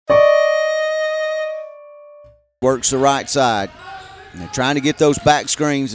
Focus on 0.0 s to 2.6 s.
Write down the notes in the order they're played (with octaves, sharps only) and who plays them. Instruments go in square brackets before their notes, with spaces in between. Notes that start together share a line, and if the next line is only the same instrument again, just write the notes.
[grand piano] D5 C#6 [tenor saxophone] D#5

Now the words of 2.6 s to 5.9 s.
works the right side. And they're trying to get those back screens